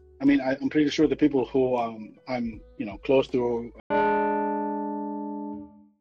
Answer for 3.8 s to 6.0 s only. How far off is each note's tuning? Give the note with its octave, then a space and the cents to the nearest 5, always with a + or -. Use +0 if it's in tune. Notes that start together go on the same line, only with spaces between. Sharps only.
G#3 +0 D4 +0